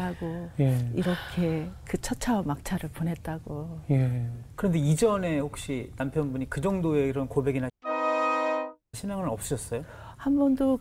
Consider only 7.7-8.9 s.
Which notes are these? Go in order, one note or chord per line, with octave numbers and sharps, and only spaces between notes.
C4 D#4 B4 D#5 D#6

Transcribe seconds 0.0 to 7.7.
하고 예. 이렇게 그 첫차와 막차를 보냈다고. 예. 그런데 이전에 혹시 남편분이 그 정도의 이런 고백이나